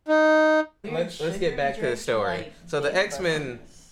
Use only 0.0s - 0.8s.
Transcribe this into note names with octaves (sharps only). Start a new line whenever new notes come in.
D#4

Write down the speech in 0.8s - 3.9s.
Let's let's get back to the story. like, So the X Men,